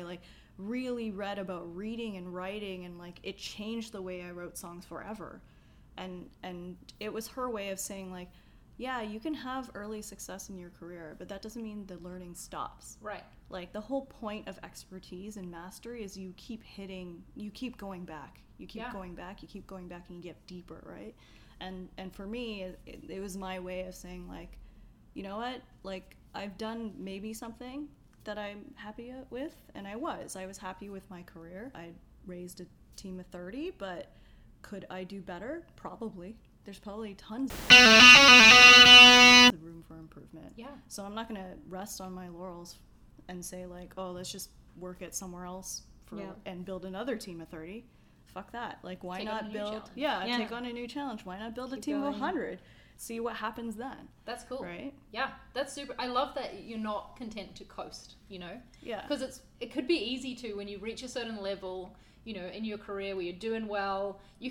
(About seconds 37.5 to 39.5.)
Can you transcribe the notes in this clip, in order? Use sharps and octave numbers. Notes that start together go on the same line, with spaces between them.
B3
A3
B3
C#4
B3
A3
B3
B3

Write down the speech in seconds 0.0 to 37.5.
like really read about reading and writing and like it changed the way i wrote songs forever. And and it was her way of saying like yeah you can have early success in your career but that doesn't mean the learning stops. Right. like the whole point of expertise and mastery is you keep hitting you keep going back. You keep Yeah. going back you keep going back and you get deeper right? And and for me it, it, it was my way of saying like you know what? Like i've done maybe something that i'm happy with and i was. I was happy with my career. I raised a team of 30 but could i do better? Probably there's probably tons